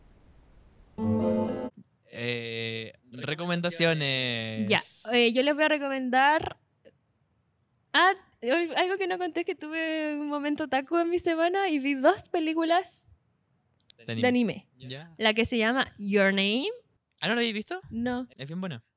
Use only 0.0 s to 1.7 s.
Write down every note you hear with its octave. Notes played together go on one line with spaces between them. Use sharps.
G#2 A3
G3 A3 B3 F4 C5 D#5
C4 B4 C#5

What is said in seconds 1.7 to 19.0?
Eh, recomendaciones. Ya, eh, yo les voy a recomendar. Ah, algo que no conté es que tuve un momento taco en mi semana y vi dos películas De de anime. La que se llama Your Name, ¿Ah, no lo habéis visto? no. Es bien buena.